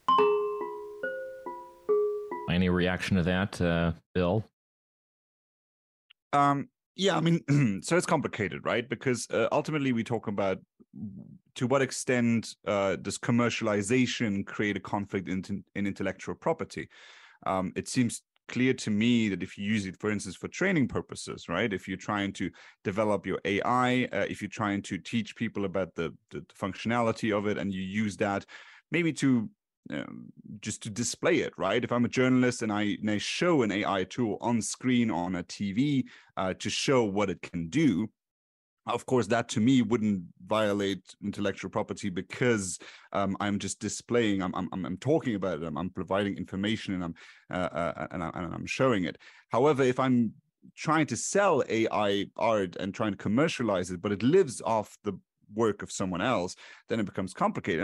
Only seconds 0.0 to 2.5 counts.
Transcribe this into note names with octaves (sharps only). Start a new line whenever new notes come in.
C6
G#4 A#5
F4
C5
F4
G#4
F4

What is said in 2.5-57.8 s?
Any reaction to that, uh, Bill? Um, yeah, I mean, so it's complicated, right? Because uh, ultimately, we talk about to what extent uh, does commercialization create a conflict in, in intellectual property. Um, it seems clear to me that if you use it, for instance, for training purposes, right? If you're trying to develop your AI, uh, if you're trying to teach people about the, the functionality of it, and you use that maybe to um, just to display it, right? If I'm a journalist and I, show an AI tool on screen on a TV uh, to show what it can do, of course, that to me wouldn't violate intellectual property because um, I'm just displaying, I'm, I'm, I'm talking about it, I'm, I'm providing information, and I'm uh, uh, and, I, and I'm showing it. However, if I'm trying to sell AI art and trying to commercialize it, but it lives off the work of someone else, then it becomes complicated.